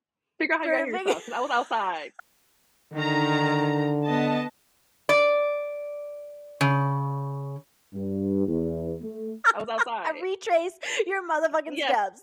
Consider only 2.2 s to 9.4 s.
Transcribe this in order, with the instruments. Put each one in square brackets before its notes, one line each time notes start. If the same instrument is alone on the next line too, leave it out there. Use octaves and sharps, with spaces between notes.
[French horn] D3 [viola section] D#3 A#5
[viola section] B3 D#5 A5
[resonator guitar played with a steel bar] D5
C#3
[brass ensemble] G2
E2
A3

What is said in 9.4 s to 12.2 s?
I was outside. retrace your motherfucking yes. steps.